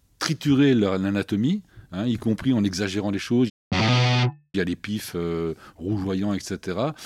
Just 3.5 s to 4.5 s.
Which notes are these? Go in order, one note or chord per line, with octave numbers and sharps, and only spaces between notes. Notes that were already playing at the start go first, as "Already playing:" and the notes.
F#2
A2
B2